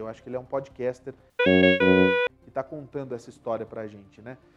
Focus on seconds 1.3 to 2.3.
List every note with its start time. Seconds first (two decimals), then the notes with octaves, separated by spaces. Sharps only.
1.39 B4
1.46 F#2 C#5
1.63 C#5
1.80 F#2 B4